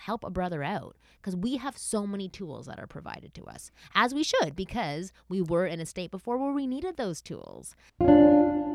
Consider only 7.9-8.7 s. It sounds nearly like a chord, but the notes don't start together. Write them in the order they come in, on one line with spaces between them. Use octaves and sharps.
F4 C#4 D4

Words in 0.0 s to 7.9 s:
Help a brother out because we have so many tools that are provided to us as we should because we were in a state before where we needed those tools.